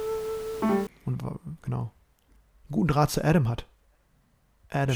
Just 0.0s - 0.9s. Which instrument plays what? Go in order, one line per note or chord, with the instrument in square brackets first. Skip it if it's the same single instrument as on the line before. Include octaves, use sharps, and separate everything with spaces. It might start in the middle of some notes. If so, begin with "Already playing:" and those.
Already playing: [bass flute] A4
[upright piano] A3
G3